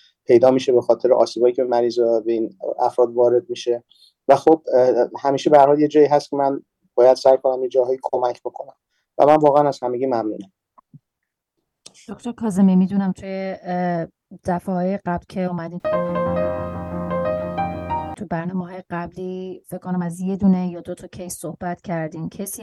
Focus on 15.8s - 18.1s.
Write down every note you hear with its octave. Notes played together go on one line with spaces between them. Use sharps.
D#5
F3 C5
F3
C5
F2
D#5
F3
F2
F2
F3
F3 C5
F2 D#5
F3
F2 G5
F2
A#5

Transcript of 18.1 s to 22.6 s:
تو برنامه های قبلی فکر کنم از یه دونه یا دو تا کیس صحبت کردین. کسی